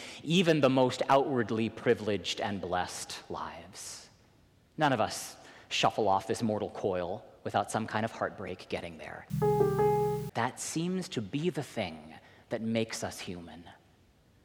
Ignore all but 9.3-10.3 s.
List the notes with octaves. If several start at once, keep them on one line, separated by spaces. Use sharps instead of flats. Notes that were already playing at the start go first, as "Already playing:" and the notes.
Already playing: C2 C3 D#3 G3
G#4
G4
G#4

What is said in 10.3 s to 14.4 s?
That seems to be the thing that makes us human.